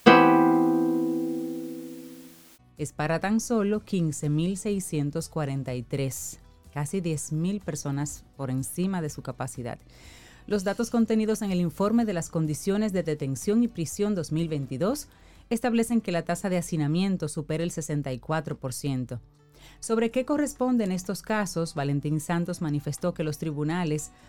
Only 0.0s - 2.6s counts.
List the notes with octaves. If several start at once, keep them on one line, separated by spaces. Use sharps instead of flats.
E3 B3 C4 G4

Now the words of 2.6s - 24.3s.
es para tan solo 15.643, casi 10.000 personas por encima de su capacidad. Los datos contenidos en el informe de las condiciones de detención y prisión 2022 establecen que la tasa de hacinamiento supera el 64%. Sobre qué corresponden estos casos, Valentín Santos manifestó que los tribunales,